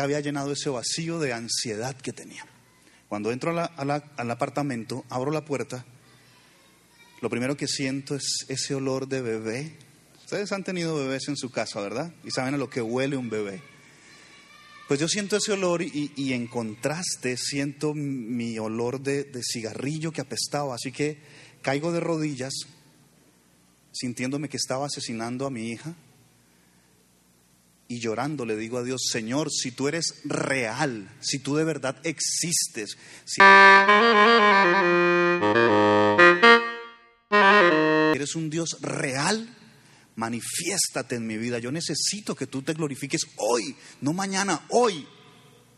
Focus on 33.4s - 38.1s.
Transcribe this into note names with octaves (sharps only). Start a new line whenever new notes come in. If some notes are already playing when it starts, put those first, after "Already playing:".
Already playing: G3
G#3
A#3
G#3
A#3
G#3
G3
F3
G3
F3
G#2
A#2
G#2
F3
A#3
G#3
G3
G#3
F3
D#3